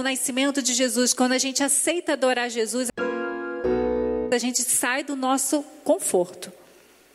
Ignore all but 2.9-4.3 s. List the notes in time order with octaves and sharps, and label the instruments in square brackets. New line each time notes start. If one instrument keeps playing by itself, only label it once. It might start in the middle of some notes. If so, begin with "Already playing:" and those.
[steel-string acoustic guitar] A#3 C#4 F4 [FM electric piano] B4 F6 G#6
[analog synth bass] B1 [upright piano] B3 [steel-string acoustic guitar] D#4 A4 [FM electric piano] F#4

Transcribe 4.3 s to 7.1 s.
a gente sai do nosso conforto.